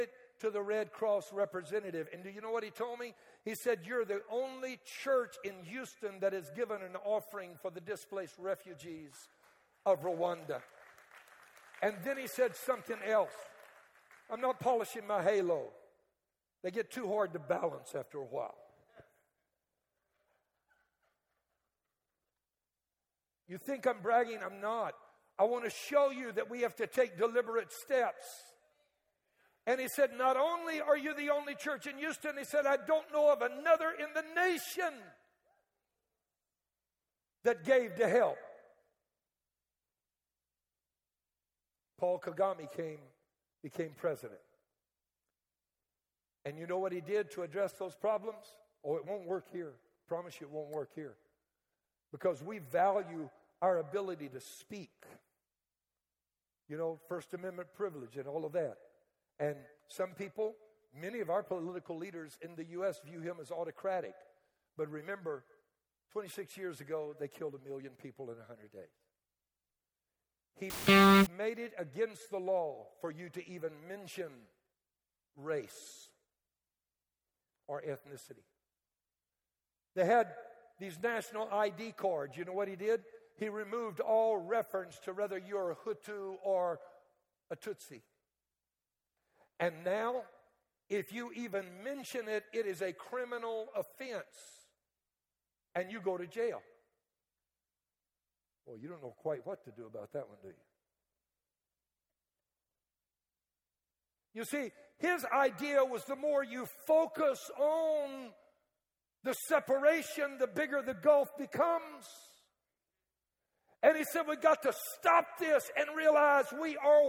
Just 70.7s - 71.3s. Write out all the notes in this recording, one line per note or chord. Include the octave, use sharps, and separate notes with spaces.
G3